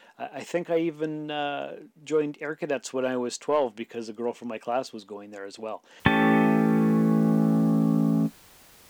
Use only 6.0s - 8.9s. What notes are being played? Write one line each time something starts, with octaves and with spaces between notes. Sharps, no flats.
E3 A3 C#4 G4 A5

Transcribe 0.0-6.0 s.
I think I even uh, joined Air Cadets when I was 12 because a girl from my class was going there as well.